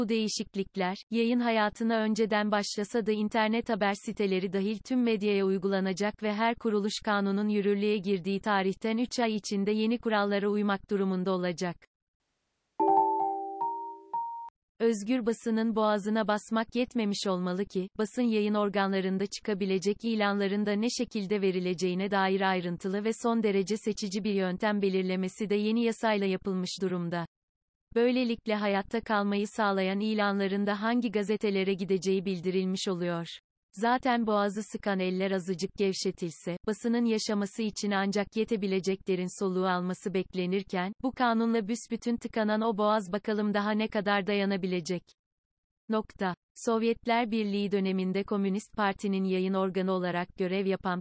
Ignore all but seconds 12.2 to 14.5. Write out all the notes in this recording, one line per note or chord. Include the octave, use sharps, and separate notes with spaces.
E4 G4 D5 A5
G5
A5
G5
A#5
A#5